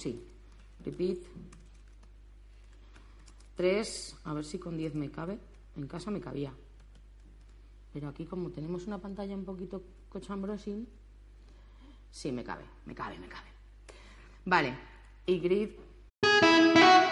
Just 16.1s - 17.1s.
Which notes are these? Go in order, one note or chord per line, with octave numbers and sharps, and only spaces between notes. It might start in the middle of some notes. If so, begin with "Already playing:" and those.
G#4
E4
E4
F#4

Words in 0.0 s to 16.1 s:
Sí. Repeat. Tres. A ver si con diez me cabe. En casa me cabía. Pero aquí como tenemos una pantalla un poquito cochambrosín, sí me cabe, me cabe, me cabe. Vale, y grid